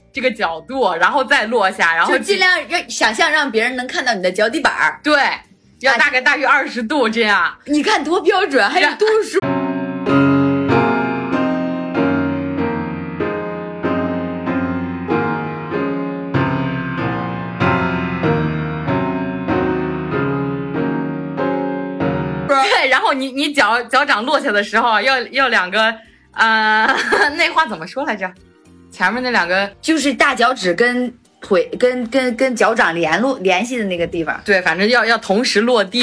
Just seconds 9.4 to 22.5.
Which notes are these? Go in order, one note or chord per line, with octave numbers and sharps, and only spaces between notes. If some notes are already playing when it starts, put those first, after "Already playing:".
C3 F#3 C#4
F#2 C#3 G#3 C#4
C3 F#3 A#3 F4 G#4
F3 C4 D#4
F#2 D#3 A#3 C#4 F4
F2 D#3 A#3
F3 G#3 D#4
F#2 F3 G#3 C4 D#4
F#2 F3 C4 F4
G#2 D#3 A#3 F4 G#4
F3 G#3 C#4
C#2 C3 F3
C2 A#2 F3
F2 C3 F#3 C4 F4
D#2 D#3 A#3
C3 F#3 C#4
D#2 D#3 F#3 C4 F#4
C#3 F3 G#3
D#3 F#3 A#3 C#4
F#3 C#4 G#4 C5
D#2 C#3 F#3 A#3 C#4